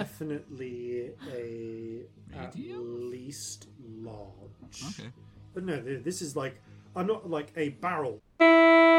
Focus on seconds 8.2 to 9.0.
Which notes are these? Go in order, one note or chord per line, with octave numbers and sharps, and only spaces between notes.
E4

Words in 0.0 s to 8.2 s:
definitely a at Medium? least large. Okay. But no, th- this is like I'm not like a barrel.